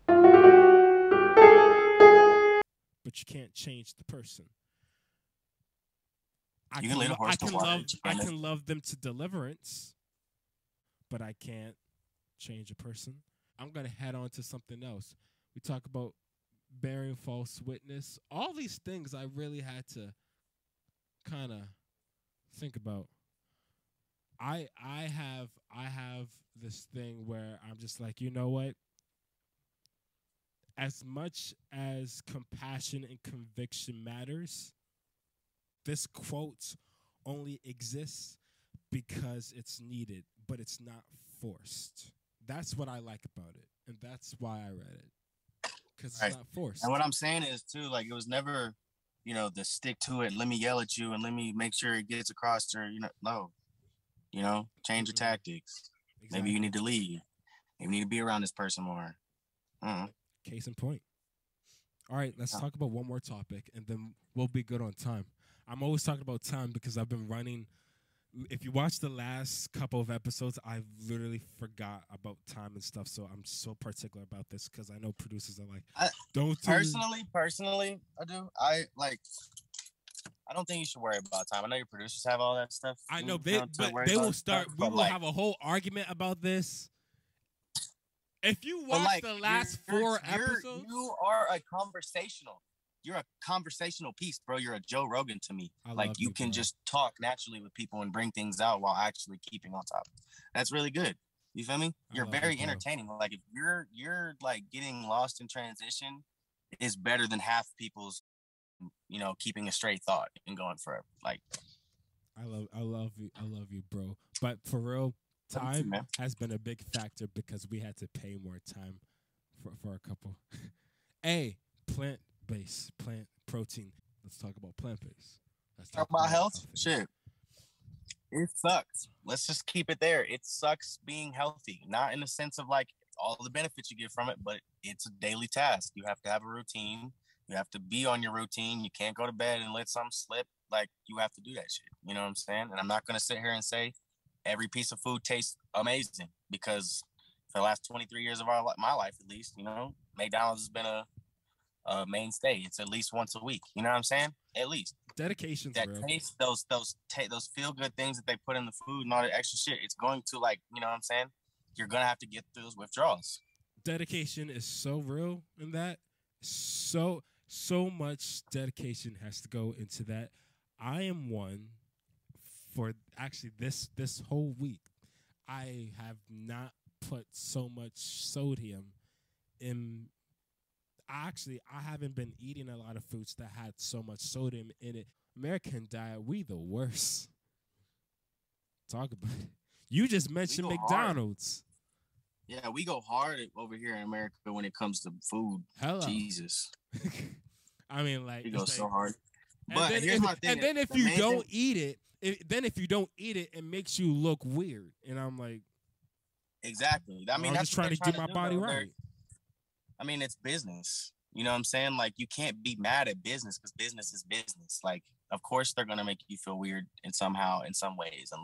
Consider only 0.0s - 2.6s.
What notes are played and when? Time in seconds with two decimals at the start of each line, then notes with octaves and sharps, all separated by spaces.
0.08 F4
0.24 F#4
0.34 G4
0.44 F#4
1.11 G4
1.37 A4
1.41 G#4
2.00 G#4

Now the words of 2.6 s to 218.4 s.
but you can't change the person. I You can lo- I can love I can love them to deliverance, but I can't change a person. I'm gonna head on to something else. We talk about bearing false witness. All these things I really had to kind of think about. I I have I have this thing where I'm just like, you know what? As much as compassion and conviction matters, this quote only exists because it's needed, but it's not forced. That's what I like about it, and that's why I read it because it's Right. not forced. And what I'm saying is too, like it was never, you know, the stick to it. Let me yell at you and let me make sure it gets across to. You know, no. You know, change your Mhm. tactics. Maybe you need to leave. Maybe you need to be around this person more. Uh-uh. Case in point. All right, let's talk about one more topic and then we'll be good on time. I'm always talking about time because I've been running. If you watch the last couple of episodes, I've literally forgot about time and stuff. So I'm so particular about this because I know producers are like, I- don't do Personally, personally, I do. I like. I don't think you should worry about time. I know your producers have all that stuff. I know they, but they will start. stuff, We will like, have a whole argument about this. If you watch like, the last you're- 4 you're- episodes, You are a conversational. You're a conversational piece, bro. You're a Joe Rogan to me. I like you you, can bro. just talk naturally with people and bring things out while actually keeping on top. That's really good. You feel me? You're very bro. entertaining. Like if you're you're like getting lost in transition is better than half people's you know keeping a straight thought and going forever. Like I love I love you I love you, bro. But for real, Love you time has been a big factor because we had to pay more time for for a couple. a plant based plant protein. Let's talk about plant based. Let's talk about health. healthy. Shit. It sucks. Let's just keep it there. It sucks being healthy, not in the sense of like all the benefits you get from it, but it's a daily task. You have to have a routine. You have to be on your routine. You can't go to bed and let something slip. Like you have to do that shit. You know what I'm saying? And I'm not gonna sit here and say every piece of food tastes amazing because for the last 23 years of our my life at least, you know, McDonald's has been a, a mainstay. It's at least once a week. You know what I'm saying? At least dedication. that real. taste those those ta- those feel good things that they put in the food and all that extra shit it's going to like you know what i'm saying you're gonna have to get through those withdrawals dedication is so real in that so so much dedication has to go into that i am one for actually this this whole week i have not put so much sodium in actually i haven't been eating a lot of foods that had so much sodium in it. American diet we the worst. Talk about it. You just mentioned go hard. mcdonald's. Yeah we go hard over here in america when it comes to food. Hello jesus. I mean, like, we it's go like- so hard. And but then, here's if, my thing. and then if the you don't thing- eat it, if, then if you don't eat it, it makes you look weird. And I'm like, exactly. I mean I'm that's just trying to they're do my body right. i mean it's business. You know what i'm saying? Like you can't be mad at business because business is business. Like of course they're gonna make you feel weird in somehow in some ways and